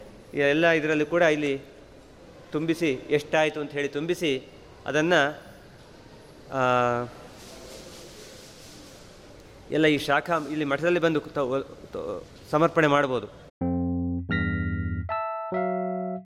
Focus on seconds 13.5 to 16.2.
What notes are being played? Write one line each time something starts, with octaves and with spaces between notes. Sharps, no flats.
F2 C4
E2 G2 F6 A#6 B6
E5 A5 E6
F#3 E5 F5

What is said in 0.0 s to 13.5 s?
ಎಲ್ಲ ಇದರಲ್ಲಿ ಕೂಡ ಇಲ್ಲಿ ತುಂಬಿಸಿ ಎಷ್ಟಾಯಿತು ಅಂತ ಹೇಳಿ ತುಂಬಿಸಿ ಅದನ್ನು ಎಲ್ಲ ಈ ಶಾಖಾ ಇಲ್ಲಿ ಮಠದಲ್ಲಿ ಬಂದು ಸಮರ್ಪಣೆ ಮಾಡ್ಬೋದು